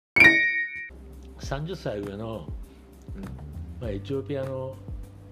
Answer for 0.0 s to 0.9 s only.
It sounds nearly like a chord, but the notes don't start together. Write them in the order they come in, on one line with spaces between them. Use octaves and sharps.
C#7 D7 A#6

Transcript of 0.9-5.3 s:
30歳上の、まあ、エチオピアの